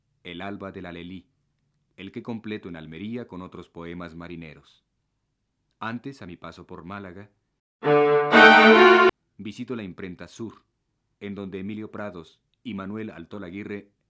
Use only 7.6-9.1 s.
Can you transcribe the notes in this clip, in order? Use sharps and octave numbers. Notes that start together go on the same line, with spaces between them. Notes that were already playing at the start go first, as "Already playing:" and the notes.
D3
A3 D#4 A4 F#5 G5
F4 F#4